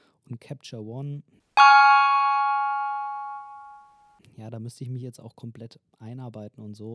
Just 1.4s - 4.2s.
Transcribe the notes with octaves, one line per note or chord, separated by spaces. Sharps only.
G#5 C#6 F6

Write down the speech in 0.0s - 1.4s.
Und Capture One,